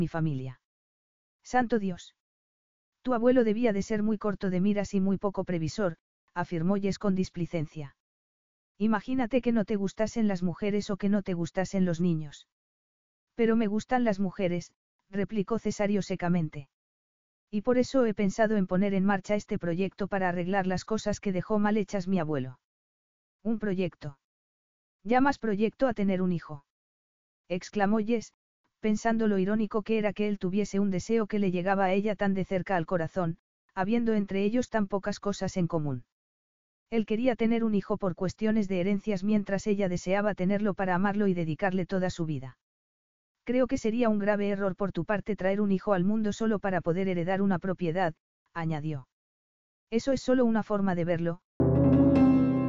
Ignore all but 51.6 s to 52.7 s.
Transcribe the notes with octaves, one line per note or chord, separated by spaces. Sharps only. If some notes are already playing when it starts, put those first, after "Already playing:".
Already playing: E2 C3 E3 C#4
C#4
C4
C#4
C4